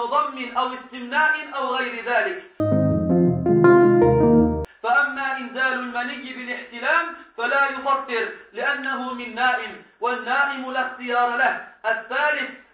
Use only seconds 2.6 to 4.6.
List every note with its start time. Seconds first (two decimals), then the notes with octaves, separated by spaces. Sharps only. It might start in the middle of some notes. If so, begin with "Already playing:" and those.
Already playing: G#2 D#4 D#5
2.72 D#3 G#3 C4 D#4
2.90 F2
3.09 F3 C4 F4
3.27 C3
3.46 D#3 G#3 F4
3.64 C3 F4 F5
3.83 G#3 D#4
4.02 D#2 A#4
4.20 D#3 A#3 D#4
4.40 D#2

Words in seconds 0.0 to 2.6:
ضم أو استمناء أو غير ذلك.